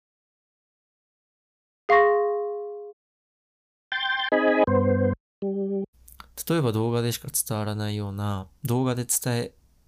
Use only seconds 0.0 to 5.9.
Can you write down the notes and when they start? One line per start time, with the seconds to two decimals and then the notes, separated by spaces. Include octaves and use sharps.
1.89 G#4 F5 C6 C#6 A#6
3.92 G5 C6 G6 A6
4.32 C4 D#4 G#4 D#5 G#5 B5
4.67 G2 B3 C5
5.42 G3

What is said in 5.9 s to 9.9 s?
例えば動画でしか伝わらないような、動画で伝え